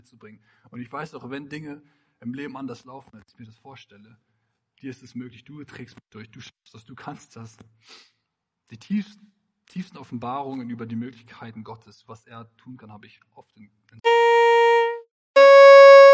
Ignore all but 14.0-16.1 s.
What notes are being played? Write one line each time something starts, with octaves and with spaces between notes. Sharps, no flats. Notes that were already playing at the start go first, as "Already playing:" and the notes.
A#4
C#5